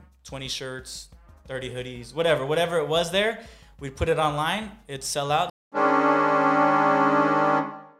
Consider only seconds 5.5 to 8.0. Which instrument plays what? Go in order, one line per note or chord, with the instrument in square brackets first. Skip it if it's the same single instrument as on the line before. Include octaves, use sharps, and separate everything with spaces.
[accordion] D#3 G#3 C#4 D4